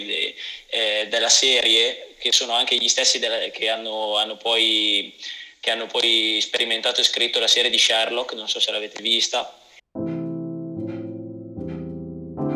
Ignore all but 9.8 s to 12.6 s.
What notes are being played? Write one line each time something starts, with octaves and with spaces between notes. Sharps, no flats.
C3 E3 A3 C4 E4
A2 F3 C4 E4
E2 E3 G3 C4
D3 A3 C4 E4 G4